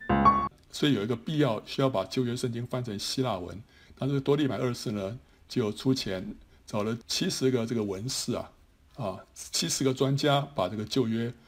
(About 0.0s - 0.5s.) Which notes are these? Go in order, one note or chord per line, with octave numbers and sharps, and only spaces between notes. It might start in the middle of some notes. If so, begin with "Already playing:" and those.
Already playing: A6
C#2
C#6